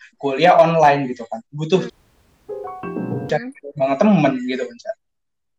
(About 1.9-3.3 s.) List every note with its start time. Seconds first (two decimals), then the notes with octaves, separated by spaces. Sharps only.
2.48 G4 G#4 B4 C5
2.64 F#5 C#6
2.83 F3 D#4 G4 C#6 G6 E7
2.96 B2 D3 F3 F#3 G#3 C4
3.11 G1 C#3 A#3 G#4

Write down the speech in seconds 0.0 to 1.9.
kuliah online gitu kan. Butuh Hmm.